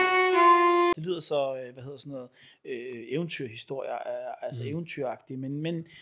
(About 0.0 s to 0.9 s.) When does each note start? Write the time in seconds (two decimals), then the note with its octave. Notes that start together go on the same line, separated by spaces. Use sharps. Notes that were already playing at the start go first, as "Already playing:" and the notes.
Already playing: F#4
0.34 F4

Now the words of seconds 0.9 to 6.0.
Det lyder så, øh, hvad hedder sådan noget, øh, eventyrhistorie, øh, altså mm. eventyragtigt, men, men